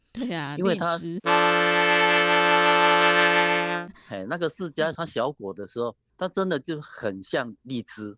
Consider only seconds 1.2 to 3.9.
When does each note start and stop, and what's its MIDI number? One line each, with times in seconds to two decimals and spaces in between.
1.26 3.85 53
1.26 3.85 62
1.26 3.85 69